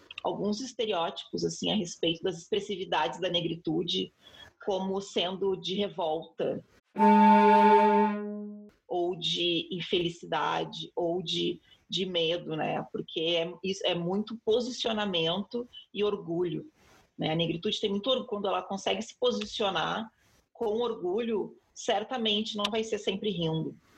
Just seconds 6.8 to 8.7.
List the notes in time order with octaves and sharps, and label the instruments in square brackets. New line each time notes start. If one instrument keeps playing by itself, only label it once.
[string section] G#3 [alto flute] A5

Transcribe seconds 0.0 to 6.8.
alguns estereótipos assim a respeito das expressividades da negritude como sendo de revolta